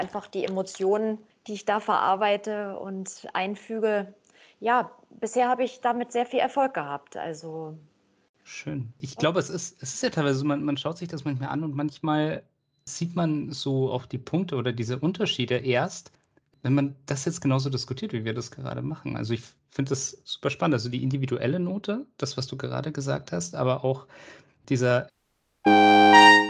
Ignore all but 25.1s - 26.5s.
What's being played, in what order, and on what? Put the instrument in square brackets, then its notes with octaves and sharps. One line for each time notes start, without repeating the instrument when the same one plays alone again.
[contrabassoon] G#2 [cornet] G5
[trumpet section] A#5